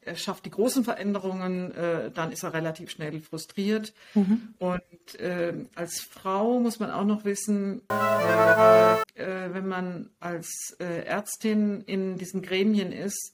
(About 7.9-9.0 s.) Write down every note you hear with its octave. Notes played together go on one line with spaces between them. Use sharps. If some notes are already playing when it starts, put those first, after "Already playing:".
Already playing: A2 G#3
E5
A2 F3 A3 D5
C5
A4
B4
A2 F3 A3 A4